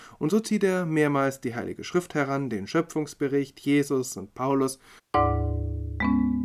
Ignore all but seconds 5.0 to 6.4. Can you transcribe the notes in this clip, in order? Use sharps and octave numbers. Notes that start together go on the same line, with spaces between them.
D2 G#2 E4 D5 D6
G#3 B3 C#4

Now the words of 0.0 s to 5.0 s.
Und so zieht er mehrmals die Heilige Schrift heran, den Schöpfungsbericht, Jesus und Paulus